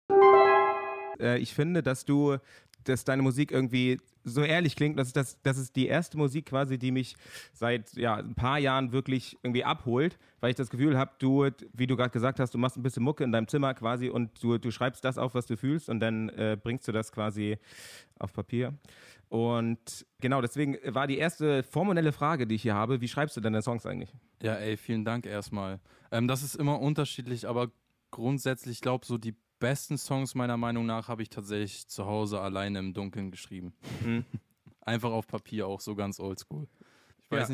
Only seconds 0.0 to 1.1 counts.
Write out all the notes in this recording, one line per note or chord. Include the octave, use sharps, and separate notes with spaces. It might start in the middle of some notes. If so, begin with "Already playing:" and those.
G4
C6
E5
G#5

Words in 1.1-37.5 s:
äh, ich finde, dass du, dass deine Musik irgendwie so ehrlich klingt. Das ist, das, das ist die erste Musik quasi, die mich seit ja, ein paar Jahren wirklich irgendwie abholt, weil ich das Gefühl habe, du, wie du gerade gesagt hast, du machst ein bisschen Mucke in deinem Zimmer quasi und du, du schreibst das auf, was du fühlst und dann äh, bringst du das quasi auf Papier. Und genau, deswegen war die erste formelle Frage, die ich hier habe, wie schreibst du deine Songs eigentlich? Ja, ey, vielen Dank erstmal. Ähm, das ist immer unterschiedlich, aber grundsätzlich, ich glaube, so die besten Songs meiner Meinung nach habe ich tatsächlich zu Hause alleine im Dunkeln geschrieben. Mhm. Einfach auf Papier auch so ganz oldschool. Ich weiß Ja.